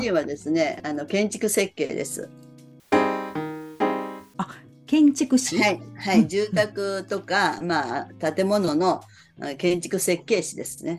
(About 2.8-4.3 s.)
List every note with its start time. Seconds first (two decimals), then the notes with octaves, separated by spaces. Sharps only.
2.92 G3 C4 D#4 G#4
3.35 D#3
3.80 G3 C4 D#4 G#4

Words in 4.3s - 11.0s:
建築士？はい、はい、住宅とか、まあ、建物のあ建築設計士ですね。